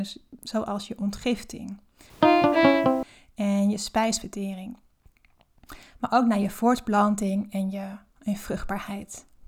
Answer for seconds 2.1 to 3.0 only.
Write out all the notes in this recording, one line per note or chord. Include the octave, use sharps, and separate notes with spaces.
D#4 F4
D4
E4
C#4
C4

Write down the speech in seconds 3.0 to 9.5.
en je spijsvertering. Maar ook naar je voortplanting en je, en vruchtbaarheid.